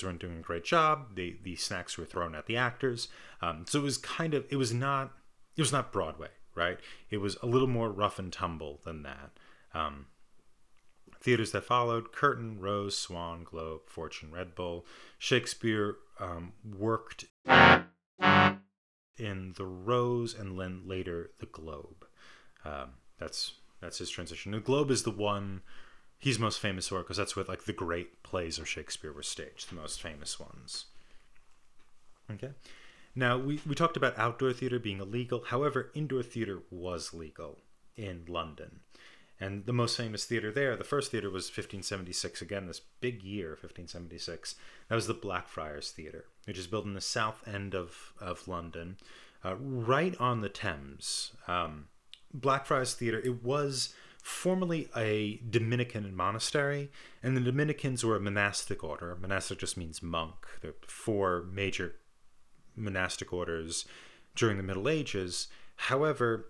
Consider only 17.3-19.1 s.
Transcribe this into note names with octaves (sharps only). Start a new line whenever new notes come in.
F2 C3 D#3 F#3 A#3
G2 D3 F#3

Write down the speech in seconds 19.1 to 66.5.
in the Rose and then later the Globe. Um, that's that's his transition. The Globe is the one he's most famous for because that's what like the great plays of Shakespeare were staged, the most famous ones. Okay. Now we, we talked about outdoor theater being illegal. However, indoor theater was legal in London. And the most famous theater there, the first theater was 1576, again, this big year, 1576. That was the Blackfriars Theatre, which is built in the south end of, of London, uh, right on the Thames. Um, Blackfriars Theatre, it was formerly a Dominican monastery, and the Dominicans were a monastic order. Monastic just means monk. There are four major monastic orders during the Middle Ages. However,